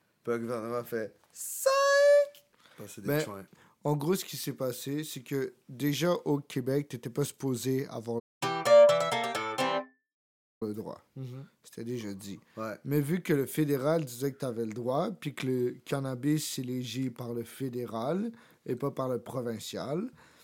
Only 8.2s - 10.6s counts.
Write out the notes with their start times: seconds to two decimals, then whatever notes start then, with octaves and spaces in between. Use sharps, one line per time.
8.42 E3 G4
8.65 A#3 D5
8.89 E3 E5
9.00 E5
9.12 A#3 A4
9.24 G4
9.35 A2 A4
9.58 E3 G3 C4